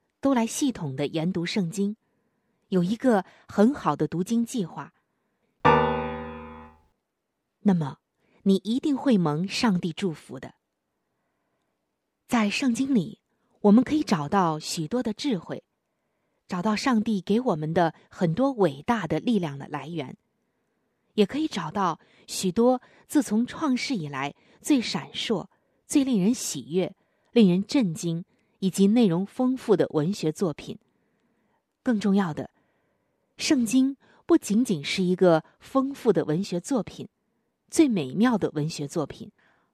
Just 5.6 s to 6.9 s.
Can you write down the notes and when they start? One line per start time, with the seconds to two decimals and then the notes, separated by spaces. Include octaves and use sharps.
5.65 D#2 B3 A#4 A5 D6